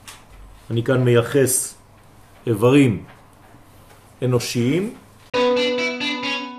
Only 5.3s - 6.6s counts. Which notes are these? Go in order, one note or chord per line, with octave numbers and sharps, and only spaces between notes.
B3 C#4
D4
E4
D4
C#4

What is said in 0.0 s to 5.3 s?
אני כאן מייחס איברים אנושיים